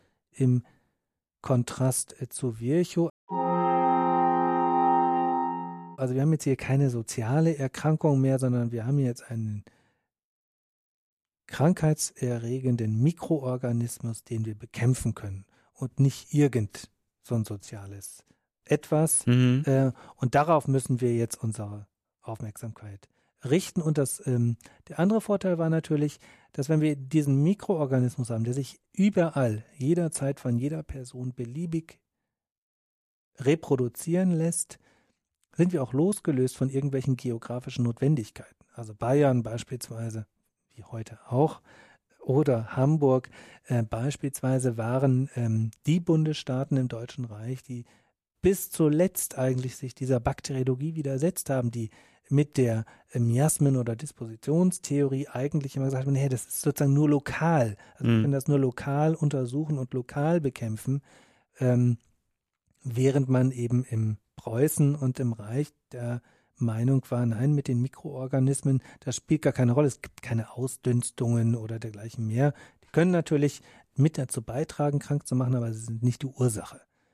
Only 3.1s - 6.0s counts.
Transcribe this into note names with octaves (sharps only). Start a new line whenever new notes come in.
F3 C4 G#4 G5 A#5